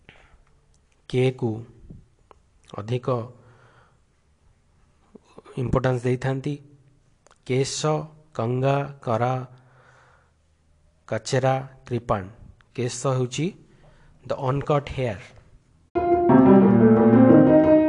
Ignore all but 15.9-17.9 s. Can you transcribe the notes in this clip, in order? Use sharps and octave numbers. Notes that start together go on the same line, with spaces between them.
F4
F4
C3
G3
A#2
A3
A#2
C4
D#3
D#4
D#4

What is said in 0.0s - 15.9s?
କେକୁ ଅଧିକ ଇମ୍ପୋର୍ଟାନ୍ସ ଦେଇଥାନ୍ତି କେଶ କଙ୍ଗା କରା କଚେରା କ୍ରିପାଣ କେଶ ହେଉଛି ଦ ଅନକଟ୍ ହେୟାର